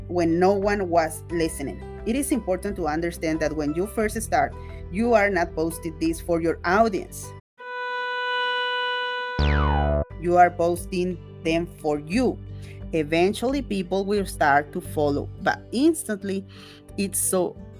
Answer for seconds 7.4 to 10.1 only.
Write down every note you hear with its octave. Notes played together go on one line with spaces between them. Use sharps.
B4
D2